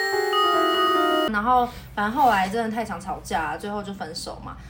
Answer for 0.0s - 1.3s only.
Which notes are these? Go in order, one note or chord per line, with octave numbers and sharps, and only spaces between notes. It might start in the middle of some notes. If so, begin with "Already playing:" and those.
Already playing: G4 A4 A#6
F#4 G#4
D#6
F4
E4 F#4
E4 F#4 D#6
F#4
D#4 F4
D#4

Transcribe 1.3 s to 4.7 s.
然后反正后来真的太常吵架，最后就分手嘛。